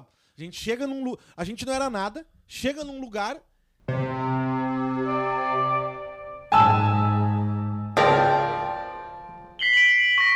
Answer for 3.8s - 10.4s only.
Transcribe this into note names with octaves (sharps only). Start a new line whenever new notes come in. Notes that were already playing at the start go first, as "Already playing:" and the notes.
C3
D5
G#2 G#5 A5 E6
G#1 C#2 F3 A#4 D5 G5 A5
B6 C7 F#7 G7
D7 F#7
C#6 A#6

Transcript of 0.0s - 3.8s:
A gente chega num... lu- A gente não era nada, chega num lugar